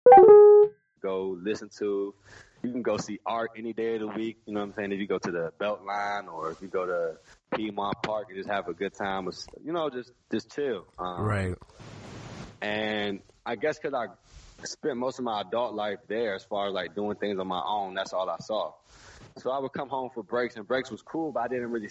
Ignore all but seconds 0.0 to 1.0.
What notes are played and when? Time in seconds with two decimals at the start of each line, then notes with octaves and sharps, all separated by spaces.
0.06 B4
0.12 G5
0.17 F#4
0.23 A4
0.28 G#4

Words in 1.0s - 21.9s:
go listen to. You can go see art any day of the week. You know what I'm saying? If you go to the Beltline or if you go to Piedmont Park and just have a good time, with, you know, just just chill. Um, Right. and I guess because I spent most of my adult life there, as far as like doing things on my own, that's all I saw. So I would come home for breaks, and breaks was cool, but I didn't really